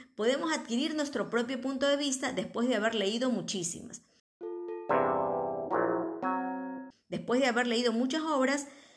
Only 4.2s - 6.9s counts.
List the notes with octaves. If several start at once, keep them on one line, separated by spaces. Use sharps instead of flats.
F4 A4
A4
E2 G2 C3 B4 D5
A#1 A#2 F#3 E4 F#4 G#4
F#3 C4 A#5 G#6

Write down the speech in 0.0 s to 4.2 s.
podemos adquirir nuestro propio punto de vista después de haber leído muchísimas.